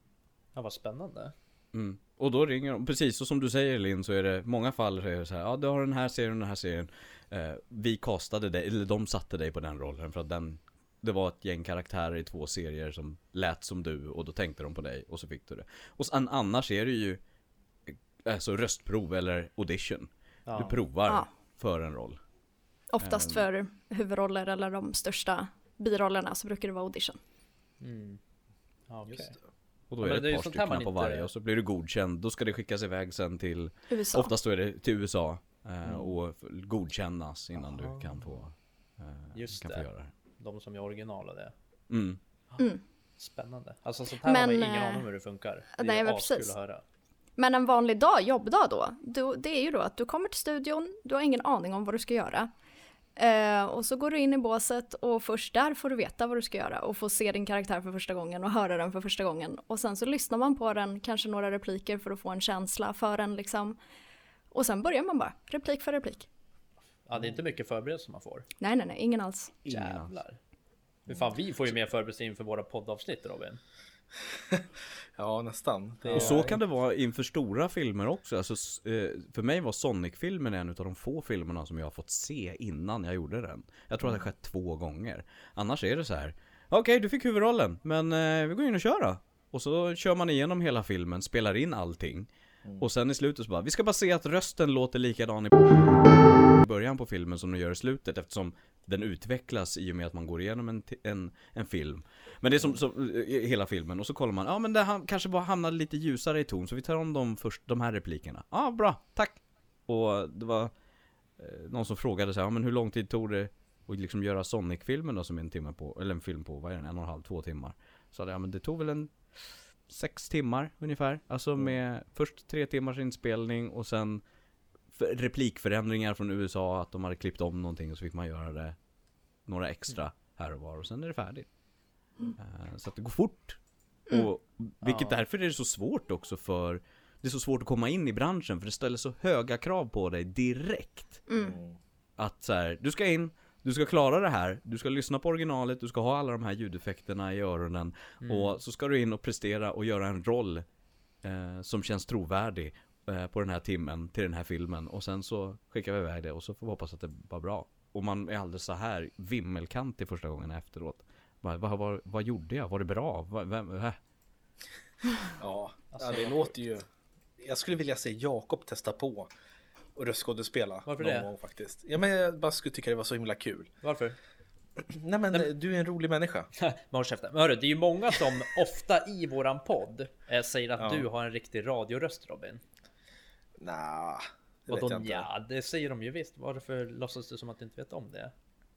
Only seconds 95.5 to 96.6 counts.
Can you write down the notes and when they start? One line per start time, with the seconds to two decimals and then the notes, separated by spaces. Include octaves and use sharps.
95.52 D#3 G4
95.71 D#3
95.87 F2
96.05 D#3 A4
96.23 C3